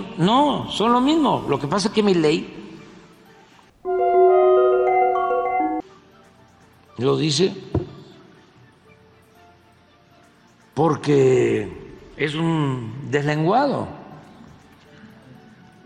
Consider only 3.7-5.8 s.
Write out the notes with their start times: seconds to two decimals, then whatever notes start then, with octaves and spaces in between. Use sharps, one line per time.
3.85 F#4 F5
3.99 B4
4.14 F#4
4.28 D#5 F#5
4.43 F#4
4.57 B4
4.72 B4 F5
4.87 F#5
5.02 B4
5.15 C#6
5.30 B4
5.45 F#5
5.60 D#4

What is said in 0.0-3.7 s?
No, son lo mismo. Lo que pasa es que mi ley